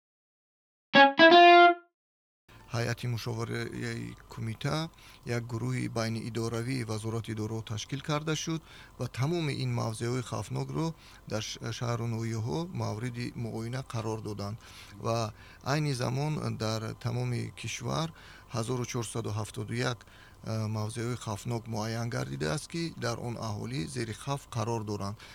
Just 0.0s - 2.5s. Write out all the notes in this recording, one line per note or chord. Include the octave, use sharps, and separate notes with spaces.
C#4
E4
F4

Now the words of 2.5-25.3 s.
ҳайати мушовараи кумита як гурӯҳи байниидоравии вазорати идораҳо ташкил карда шуд ва тамоми ин мавзеъҳои хавфнокро дар шаҳру ноҳияҳо мавриди муоина қарор доданд. Ва айни замон дар тамоми кишвар 1471 мавзеъҳои хавфнок муайян гардидааст ки дар он аҳолӣ зери хавф қарор доранд.